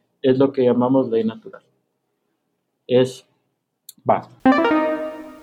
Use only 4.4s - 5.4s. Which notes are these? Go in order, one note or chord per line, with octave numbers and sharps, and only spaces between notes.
C4
D5
E4
A#4
D#4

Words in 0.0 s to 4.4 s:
es lo que llamamos ley natural. Es, va.